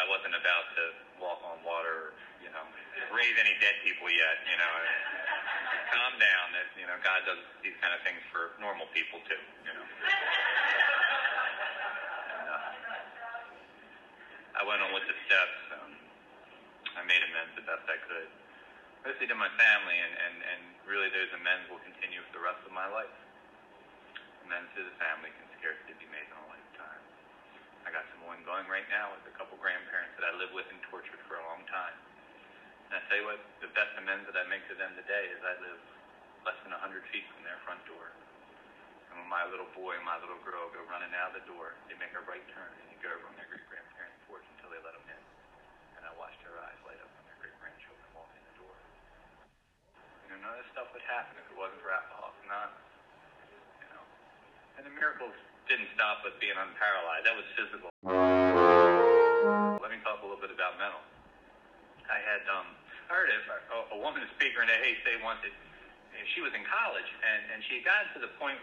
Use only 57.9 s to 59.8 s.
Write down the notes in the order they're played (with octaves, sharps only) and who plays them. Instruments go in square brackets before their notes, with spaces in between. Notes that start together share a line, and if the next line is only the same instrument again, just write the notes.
[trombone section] F#2
F2
A#4
G#3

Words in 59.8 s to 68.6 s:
Let me talk a little bit about mental. I had um, heard a, a, a woman speaker in the say once that she was in college and, and she had gotten to the point